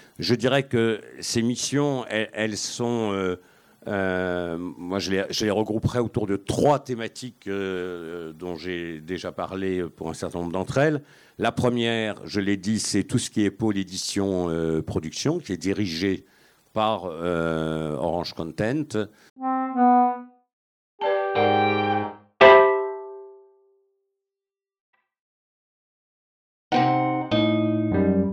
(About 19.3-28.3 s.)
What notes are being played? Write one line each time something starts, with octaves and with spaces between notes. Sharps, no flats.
C4
B3
G4 B4 D5 A5
G#2 A#4 D5 F#5 G5
G4 C5 E5 A5 B5
C3 C4 D#4 F#5
A2 D#4
F#2 G3